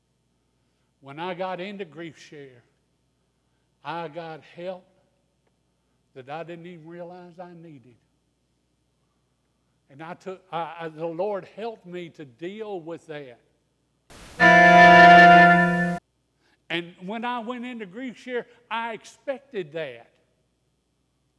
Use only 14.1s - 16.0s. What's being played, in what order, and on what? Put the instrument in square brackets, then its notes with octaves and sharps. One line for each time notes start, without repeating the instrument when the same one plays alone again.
[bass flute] F3 [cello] E4 [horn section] B4 F5 [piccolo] A6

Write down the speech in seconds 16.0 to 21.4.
And when I went into grief share, I expected that.